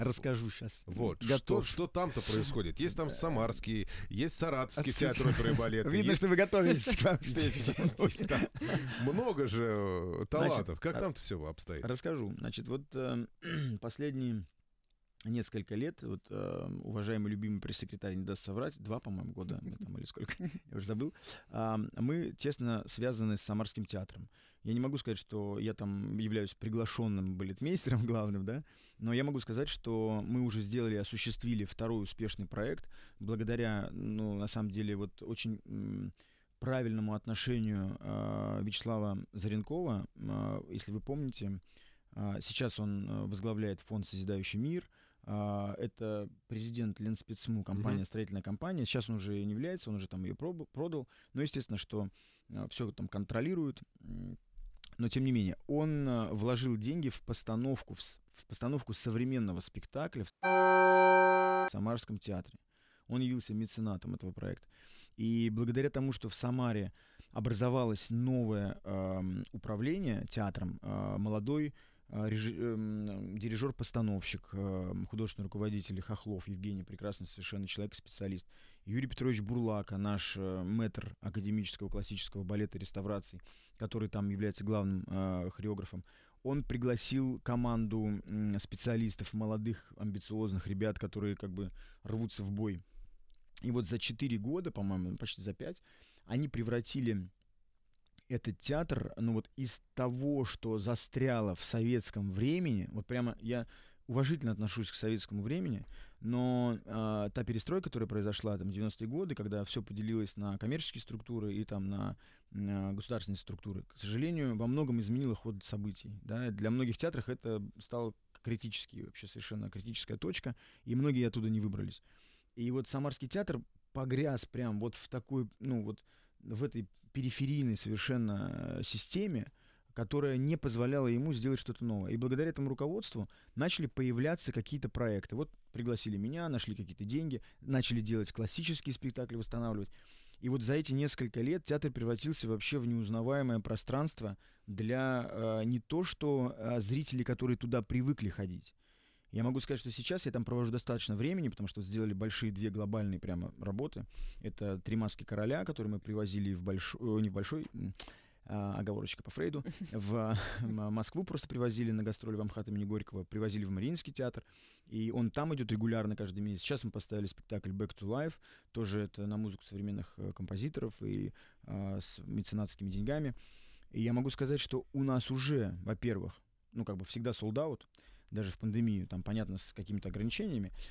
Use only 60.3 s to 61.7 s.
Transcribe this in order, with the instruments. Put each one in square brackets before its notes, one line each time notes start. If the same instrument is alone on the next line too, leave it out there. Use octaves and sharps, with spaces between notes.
[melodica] F#3 G5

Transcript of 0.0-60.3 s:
Расскажу сейчас. Вот, что, Готов. что там-то происходит? Есть там Самарский, есть Саратовский театр оперы и балета. Видно, есть- что вы готовитесь к вам встрече. Много же э, талантов. Как а- там-то все обстоит? Расскажу. Значит, вот э, последние несколько лет, вот э, уважаемый любимый пресс-секретарь не даст соврать, два, по-моему, года там, или сколько, я уже забыл, а, мы тесно связаны с Самарским театром. Я не могу сказать, что я там являюсь приглашенным балетмейстером главным, да, но я могу сказать, что мы уже сделали, осуществили второй успешный проект благодаря, ну, на самом деле, вот очень правильному отношению э, Вячеслава Заренкова. Э, если вы помните, э, сейчас он э, возглавляет фонд «Созидающий мир». Э, это президент Ленспецму, компания, Мгм. строительная компания. Сейчас он уже не является, он уже там ее продал. Но естественно, что все там контролирует. М, Но тем не менее, он э, вложил деньги в постановку, в, постановку современного спектакля в